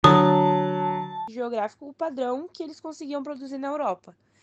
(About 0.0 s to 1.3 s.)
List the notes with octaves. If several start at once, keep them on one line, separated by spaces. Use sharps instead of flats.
D3 F#3 A5 D#6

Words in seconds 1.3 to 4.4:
e geográfico o padrão que eles conseguiam produzir na Europa.